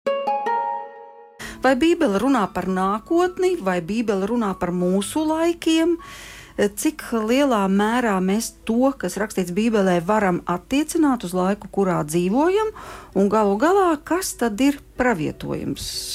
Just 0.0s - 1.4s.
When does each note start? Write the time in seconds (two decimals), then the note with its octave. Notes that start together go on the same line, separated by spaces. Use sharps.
0.06 C#5
0.27 G#5
0.46 A#4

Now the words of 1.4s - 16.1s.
vai Bībele runā par nākotni, vai Bībele runā par mūsu laikiem cik lielā mērā mēs to, kas rakstīts Bībelē, varam attiecināt uz laiku, kurā dzīvojam, un galu galā, kas tad ir pravietojums.